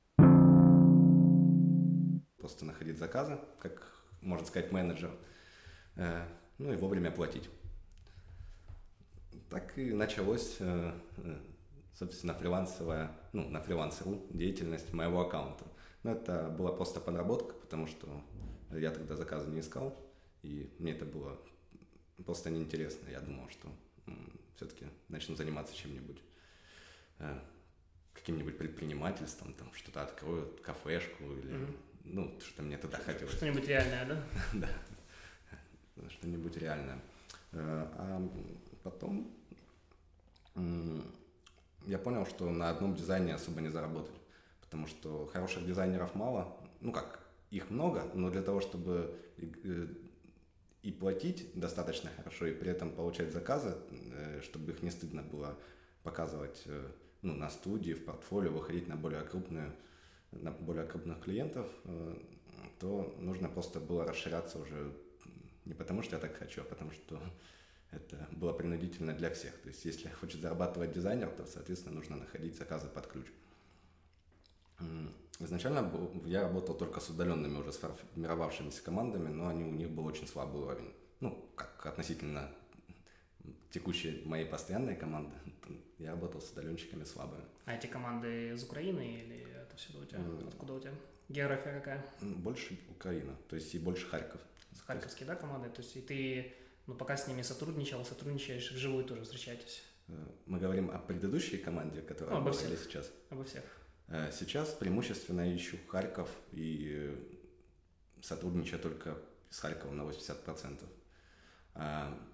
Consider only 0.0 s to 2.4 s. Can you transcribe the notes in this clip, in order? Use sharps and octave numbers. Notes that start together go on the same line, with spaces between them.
D3 F3 C4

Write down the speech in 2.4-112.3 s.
просто находить заказы, как можно сказать менеджер, ну и вовремя платить. Так и началось, собственно, фрилансовая, ну, на фриланс.ру деятельность моего аккаунта. Но это была просто подработка, потому что я тогда заказы не искал, и мне это было просто неинтересно. Я думал, что все-таки начну заниматься чем-нибудь, э, каким-нибудь предпринимательством, там что-то откроют, кафешку или, Мгм. ну, что мне туда хотелось. Что-нибудь реальное, да? да, что-нибудь реальное. Э, А потом я понял, что на одном дизайне особо не заработать, потому что хороших дизайнеров мало, ну как, их много, но для того, чтобы и, э, и платить достаточно хорошо, и при этом получать заказы, э, чтобы их не стыдно было показывать э, ну, на студии, в портфолио, выходить на более крупные на более крупных клиентов, то нужно просто было расширяться уже не потому, что я так хочу, а потому что это было принудительно для всех. То есть, если хочет зарабатывать дизайнер, то, соответственно, нужно находить заказы под ключ. Изначально я работал только с удаленными уже сформировавшимися командами, но они, у них был очень слабый уровень. Ну, как относительно текущей моей постоянной команды, я работал с удаленщиками слабыми. А эти команды из Украины или это все у тебя? Откуда у тебя? География какая? Больше Украина, то есть и больше Харьков. С Харьковские, да, команды? То есть и ты, ну, пока с ними сотрудничал, сотрудничаешь, вживую тоже встречаетесь? Э, Мы говорим о предыдущей команде, которая Ну, обо всех. сейчас. Обо всех. Э, Сейчас преимущественно ищу Харьков и э, сотрудничаю только с Харьковом на 80%. А,